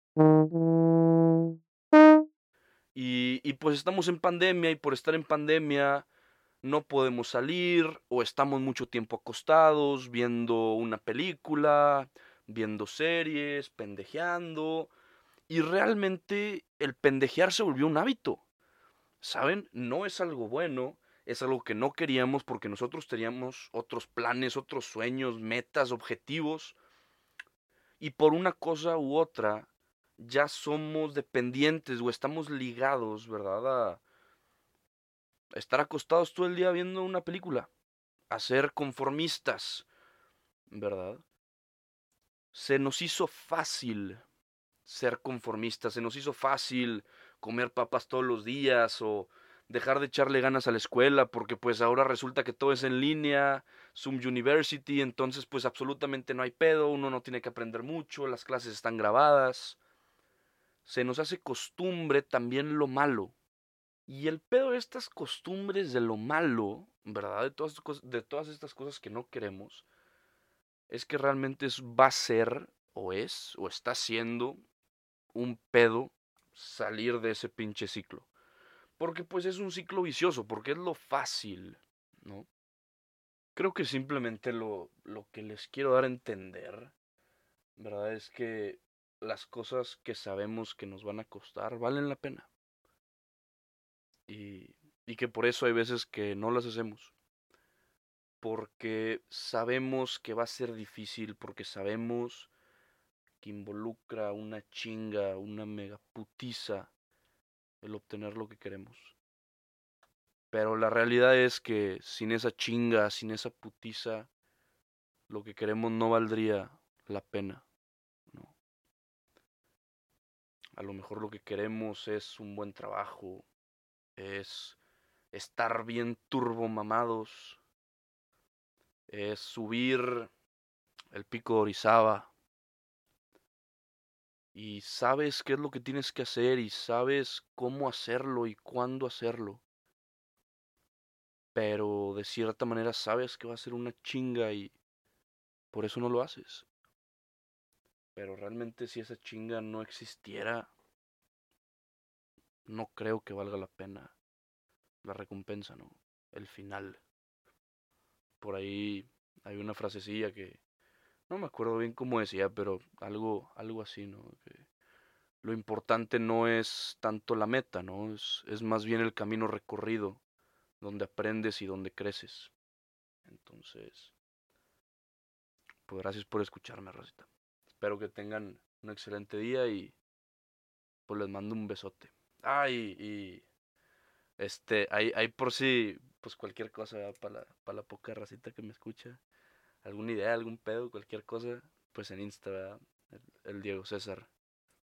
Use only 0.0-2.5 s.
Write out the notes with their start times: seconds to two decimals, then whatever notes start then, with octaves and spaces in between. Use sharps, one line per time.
0.18 D#3
0.52 E3
1.93 D#4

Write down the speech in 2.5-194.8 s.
Y, y pues estamos en pandemia y por estar en pandemia no podemos salir o estamos mucho tiempo acostados viendo una película, viendo series, pendejeando. Y realmente el pendejear se volvió un hábito. ¿Saben? No es algo bueno, es algo que no queríamos porque nosotros teníamos otros planes, otros sueños, metas, objetivos. Y por una cosa u otra, ya somos dependientes o estamos ligados, ¿verdad? A estar acostados todo el día viendo una película, a ser conformistas, ¿verdad? Se nos hizo fácil ser conformistas, se nos hizo fácil comer papas todos los días o dejar de echarle ganas a la escuela porque pues ahora resulta que todo es en línea, Zoom University, entonces pues absolutamente no hay pedo, uno no tiene que aprender mucho, las clases están grabadas. Se nos hace costumbre también lo malo. Y el pedo de estas costumbres de lo malo, ¿verdad? De todas, de todas estas cosas que no queremos, es que realmente es, va a ser, o es, o está siendo un pedo salir de ese pinche ciclo. Porque pues es un ciclo vicioso, porque es lo fácil, ¿no? Creo que simplemente lo, lo que les quiero dar a entender, ¿verdad? Es que las cosas que sabemos que nos van a costar valen la pena. Y, y que por eso hay veces que no las hacemos. Porque sabemos que va a ser difícil, porque sabemos que involucra una chinga, una megaputiza el obtener lo que queremos. Pero la realidad es que sin esa chinga, sin esa putiza, lo que queremos no valdría la pena. A lo mejor lo que queremos es un buen trabajo, es estar bien turbo mamados, es subir el pico de Orizaba, y sabes qué es lo que tienes que hacer y sabes cómo hacerlo y cuándo hacerlo. Pero de cierta manera sabes que va a ser una chinga y por eso no lo haces. Pero realmente si esa chinga no existiera, no creo que valga la pena la recompensa, ¿no? El final. Por ahí hay una frasecilla que no me acuerdo bien cómo decía, pero algo, algo así, ¿no? Lo importante no es tanto la meta, ¿no? Es, es más bien el camino recorrido, donde aprendes y donde creces. Entonces, pues gracias por escucharme, Rosita. Espero que tengan un excelente día y pues les mando un besote. Ay, y, este, ahí, por si, pues cualquier cosa para la, para la poca racita que me escucha alguna idea, algún pedo, cualquier cosa, pues en Insta, el, Diego César.